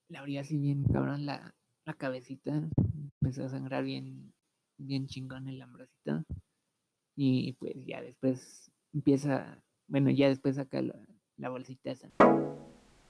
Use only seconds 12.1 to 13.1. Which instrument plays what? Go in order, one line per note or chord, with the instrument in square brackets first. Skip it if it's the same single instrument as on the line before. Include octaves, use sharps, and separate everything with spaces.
[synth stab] D3 G#3 A#3 B3 C#4 E4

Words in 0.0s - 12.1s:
le abrió así bien cabrón la, la cabecita. Empezó a sangrar bien, bien chingón el ambrosito. Y pues ya después empieza, bueno, ya después saca la, la bolsita esa,